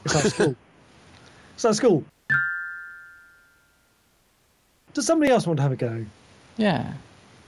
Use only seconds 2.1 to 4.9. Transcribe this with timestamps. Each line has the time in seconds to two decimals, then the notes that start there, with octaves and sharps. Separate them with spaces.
2.30 F6 G6 A6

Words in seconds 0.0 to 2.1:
It's at school. it's at school.